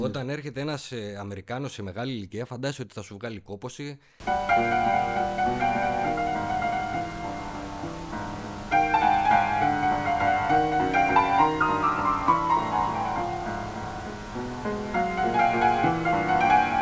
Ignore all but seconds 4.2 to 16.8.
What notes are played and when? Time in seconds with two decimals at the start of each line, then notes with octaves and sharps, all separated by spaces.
4.27 G3 F#5
4.49 F5 G5
4.56 A#2
4.71 F#5
4.86 G3
4.93 F#5
5.16 G3 F#5
5.38 F#5
5.46 B2
5.60 F5 G5
5.75 G3
5.82 F#5
6.04 D#3 F5
6.17 F5
6.27 F#5
6.35 G#2
6.50 F#5
6.62 G#2 F5
6.72 F#5
6.93 E3 F5
7.24 G2
7.54 G2
7.83 E3
8.12 G#2
8.43 G#2
8.71 D#3 F5 G5
8.94 A5
9.01 G#2 F#5 G#5
9.25 G#5
9.31 G#2 F5 G5
9.60 D3 F#5
9.83 F#5
9.91 G2
10.06 F5
10.20 G2 F5
10.27 F#5
10.49 D#3 F#5
10.72 F#5
10.79 F#2
10.94 F5 G5
11.09 F#2
11.16 A5 B5
11.38 D#3 A#5 C6
11.61 D#6 F6
11.68 G2
11.82 D6 E6
11.98 G2
12.05 C6 D6
12.28 E3 B5 C#6
12.49 A#5 C6
12.57 A2
12.71 F#5 G#5
12.87 A2
12.94 G5
13.05 F#5
13.16 F3 F5
13.28 F#5
13.46 G#2
13.75 G#2
14.05 G#3
14.35 B2
14.65 G#3
14.94 F#3 F5
15.17 F#5
15.24 A#2
15.34 G#5
15.39 F5 G5
15.53 A#2
15.61 F#5 G#5
15.83 E3 F#5
16.05 F5
16.13 G2
16.28 F#5
16.41 G2 G5
16.50 F#5 G#5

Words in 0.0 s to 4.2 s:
Όταν έρχεται ένας ε, Αμερικάνος σε μεγάλη ηλικία, φαντάζεσαι ότι θα σου βγάλει κόποση.